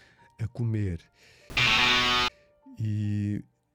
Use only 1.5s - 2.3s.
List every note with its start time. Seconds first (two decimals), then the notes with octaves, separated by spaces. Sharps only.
1.57 B2
1.67 A2
1.78 B2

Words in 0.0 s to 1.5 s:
a comer.